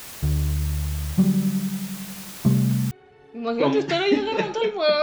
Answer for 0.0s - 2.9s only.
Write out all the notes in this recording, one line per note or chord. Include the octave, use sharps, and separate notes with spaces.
D2
D3 F#3 G3
C3 G3 A3